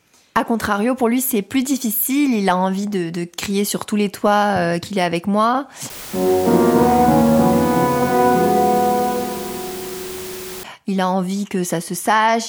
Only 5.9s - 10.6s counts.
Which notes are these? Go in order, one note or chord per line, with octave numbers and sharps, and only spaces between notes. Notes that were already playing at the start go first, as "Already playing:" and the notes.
F#2 F#3
F3 A#3 B3 D#4 A#4
D#2 B3
D#3 A#3 C#4
F2 B3
C#3 F3
F#2 B3
F3 G#3 B3